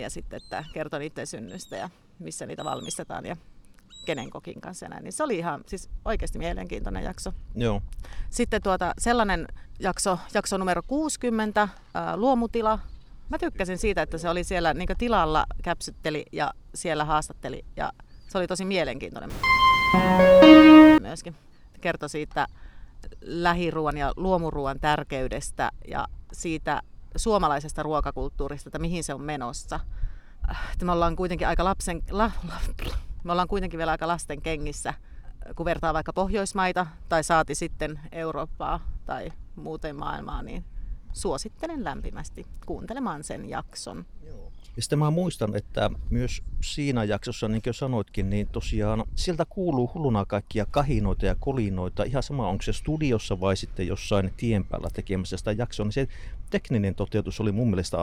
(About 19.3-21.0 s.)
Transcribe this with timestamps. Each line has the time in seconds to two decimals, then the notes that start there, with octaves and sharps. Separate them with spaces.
19.43 C6
19.94 F#3
20.19 C#5
20.42 D#4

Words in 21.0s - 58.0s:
myöskin. Kertoi siitä lähiruoan ja luomuruoan tärkeydestä ja siitä suomalaisesta ruokakulttuurista, että mihin se on menossa. Me ollaan kuitenkin aika lapsen, la, la, me ollaan kuitenkin vielä aika lasten kengissä, kun vertaa vaikka Pohjoismaita tai saati sitten Eurooppaa tai muuten maailmaa, niin suosittelen lämpimästi kuuntelemaan sen jakson. Ja sitten mä muistan, että myös siinä jaksossa, niin kuin sanoitkin, niin tosiaan sieltä kuuluu hulluna kaikkia kahinoita ja kolinoita. Ihan sama, onko se studiossa vai sitten jossain tien päällä tekemässä sitä jaksoa, niin se tekninen toteutus oli mun mielestä